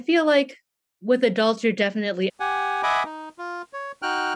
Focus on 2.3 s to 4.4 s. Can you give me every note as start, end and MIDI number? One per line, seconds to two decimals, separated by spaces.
2.40 2.83 67
2.40 2.83 78
2.40 2.83 80
2.83 3.03 75
2.83 3.03 76
2.83 3.03 78
2.83 3.03 80
2.83 3.03 83
2.83 3.03 86
3.05 3.29 63
3.39 3.62 65
3.73 3.92 73
4.02 4.34 63
4.02 4.34 66
4.02 4.34 79
4.02 4.34 89
4.02 4.34 90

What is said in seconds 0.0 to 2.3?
feel like with adults, you're definitely